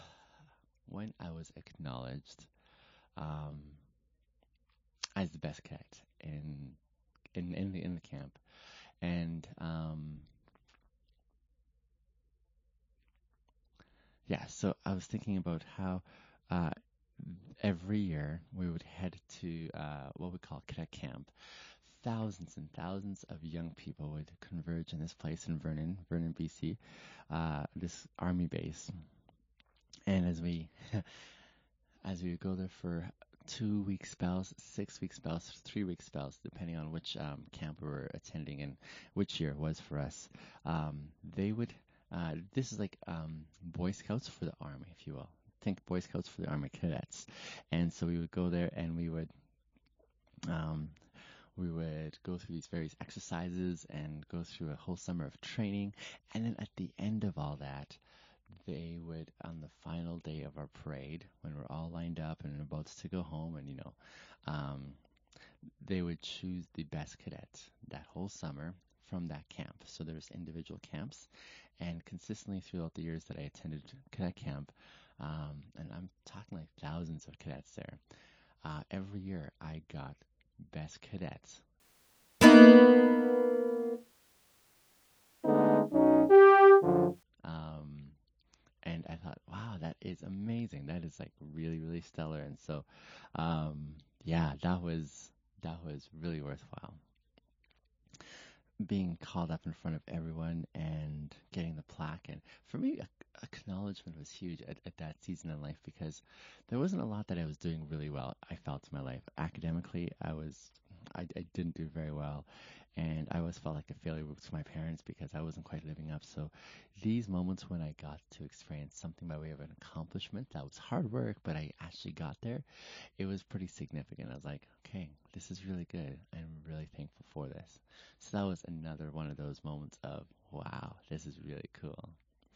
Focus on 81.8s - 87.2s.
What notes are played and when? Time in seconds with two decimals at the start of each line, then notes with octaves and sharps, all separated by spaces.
82.41 A#3 B3 D#4
85.45 D3 G#3 A3 B3 D#4
85.93 B1 F#3 C#4 D#4
86.31 G4
86.83 F#2 D3 F3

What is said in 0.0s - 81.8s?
when I was acknowledged um, as the best cat in in in the in the camp, and um, yeah. So I was thinking about how uh, every year we would head to uh, what we call cadet camp. Thousands and thousands of young people would converge in this place in Vernon, Vernon, BC, uh, this army base. And as we, as we would go there for two week spells, six week spells, three week spells, depending on which um, camp we were attending and which year it was for us, um, they would. Uh, this is like um, Boy Scouts for the Army, if you will think Boy Scouts for the Army Cadets. And so we would go there and we would, um, we would go through these various exercises and go through a whole summer of training. And then at the end of all that, they would, on the final day of our parade, when we're all lined up and about to go home, and you know, um, they would choose the best cadet that whole summer from that camp. So there's individual camps, and consistently throughout the years that I attended cadet camp, um, and I'm talking like thousands of cadets there. Uh, every year I got best cadets.